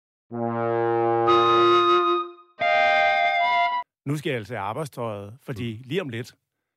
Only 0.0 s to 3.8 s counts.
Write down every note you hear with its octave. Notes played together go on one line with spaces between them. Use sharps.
A#2
F4 D#6
D#5 F5 G5
B5